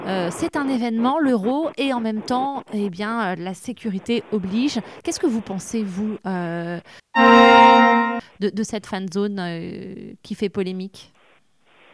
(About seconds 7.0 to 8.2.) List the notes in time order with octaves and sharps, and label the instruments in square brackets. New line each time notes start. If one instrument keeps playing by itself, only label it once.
[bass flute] A#3 [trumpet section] C4 F5 A#5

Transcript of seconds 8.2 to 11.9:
de, cette fan zone qui fait polémique?